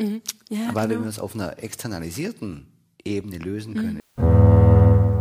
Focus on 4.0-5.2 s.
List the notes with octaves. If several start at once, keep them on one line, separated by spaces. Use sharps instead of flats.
E2 G#2